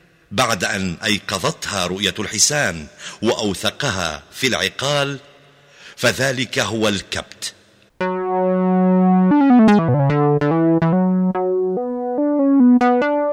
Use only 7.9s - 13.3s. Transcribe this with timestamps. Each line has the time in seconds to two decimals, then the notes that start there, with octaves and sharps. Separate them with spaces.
8.01 F#3
9.31 D4
9.41 C#4
9.50 B3
9.59 A3
9.68 G#3
9.79 E3
9.88 B2
9.94 D3
9.99 C#3
10.10 D3
10.41 D3
10.51 E3
10.82 E3
10.93 F#3
11.35 F#3
11.77 B3
12.18 D4
12.39 C#4
12.60 B3
12.81 B3
13.02 D4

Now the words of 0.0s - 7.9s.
بعد أن أيقظتها رؤية الحسان وأوثقها في العقال فذلك هو الكبت